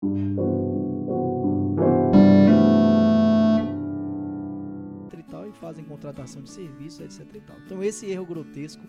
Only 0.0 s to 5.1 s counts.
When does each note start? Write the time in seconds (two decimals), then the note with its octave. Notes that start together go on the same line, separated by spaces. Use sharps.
0.02 G2
0.37 E3 B3 F#4 C5
0.73 G2
1.08 E3 B3 F#4 C5
1.43 G2
1.77 E3 B3 F#4 C5
2.13 G2 G3
2.47 E3 A3 B3 F#4 C5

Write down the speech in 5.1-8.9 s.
e tal e fazem contratação de serviço, etc e tal. Então esse erro grotesco,